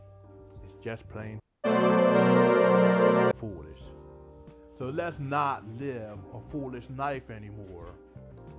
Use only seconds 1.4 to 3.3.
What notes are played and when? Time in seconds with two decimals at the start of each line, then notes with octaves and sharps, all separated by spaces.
1.64 B2 F#3 A3 C5 D5
2.14 A#4 C5